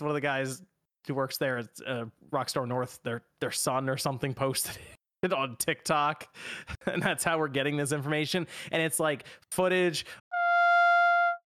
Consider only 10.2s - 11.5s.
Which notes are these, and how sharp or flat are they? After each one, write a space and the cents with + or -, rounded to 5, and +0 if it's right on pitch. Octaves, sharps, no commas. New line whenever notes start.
F5 -10